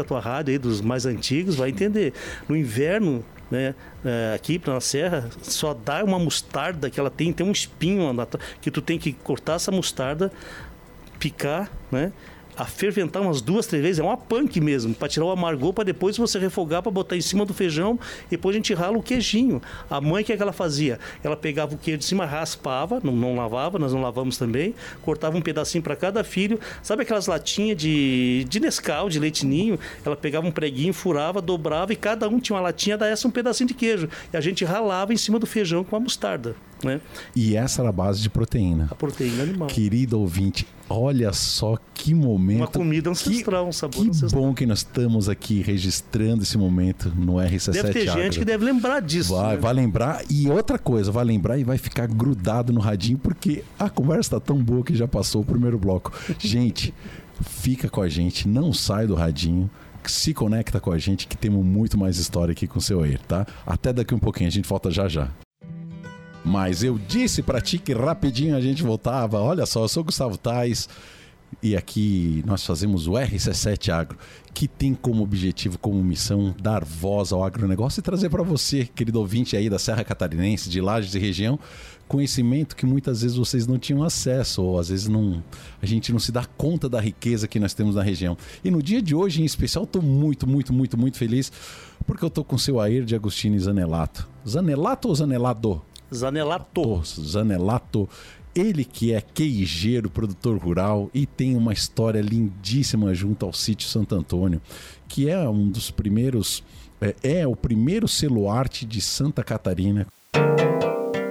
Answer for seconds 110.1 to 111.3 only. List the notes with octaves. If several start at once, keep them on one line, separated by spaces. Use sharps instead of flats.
D3 F3 G3 G#3 A#3
E3 C4 B4 D5 E5
A#3 C4 D4
G3 F5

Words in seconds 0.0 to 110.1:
tua rádio aí, dos mais antigos, vai entender. No inverno né, é, aqui na serra, só dá uma mostarda que ela tem, tem um espinho que tu tem que cortar essa mostarda, picar, né? A ferventar umas duas, três vezes, é uma punk mesmo, para tirar o amargor, para depois você refogar para botar em cima do feijão, depois a gente rala o queijinho. A mãe, o que, é que ela fazia? Ela pegava o queijo de cima, raspava, não, não lavava, nós não lavamos também, cortava um pedacinho para cada filho, sabe aquelas latinhas de, de Nescau, de leitinho? Ela pegava um preguinho, furava, dobrava e cada um tinha uma latinha, daí essa um pedacinho de queijo. E a gente ralava em cima do feijão com a mostarda. Né? E essa era a base de proteína. A proteína animal. Querido ouvinte, olha só que momento. Uma comida ancestral, que, um sabor que ancestral. bom que nós estamos aqui registrando esse momento no RC7 Deve ter Agro. gente que deve lembrar disso. Vai, né? vai lembrar. E outra coisa, vai lembrar e vai ficar grudado no radinho, porque a conversa tá tão boa que já passou o primeiro bloco. gente, fica com a gente, não sai do radinho se conecta com a gente que temos muito mais história aqui com o seu Air, tá? Até daqui um pouquinho, a gente volta já já. Mas eu disse pra ti que rapidinho a gente voltava. Olha só, eu sou Gustavo Tais e aqui nós fazemos o RC7 Agro, que tem como objetivo, como missão, dar voz ao agronegócio e trazer para você, querido ouvinte aí da Serra Catarinense, de Lages e região, conhecimento que muitas vezes vocês não tinham acesso, ou às vezes não, a gente não se dá conta da riqueza que nós temos na região. E no dia de hoje, em especial, estou muito, muito, muito, muito feliz, porque eu estou com o seu Air de Agostini Zanelato. Zanelato ou Zanelado? Zanelato. Zanelato. Ele que é queijeiro, produtor rural e tem uma história lindíssima junto ao sítio Santo Antônio, que é um dos primeiros, é, é o primeiro celuarte de Santa Catarina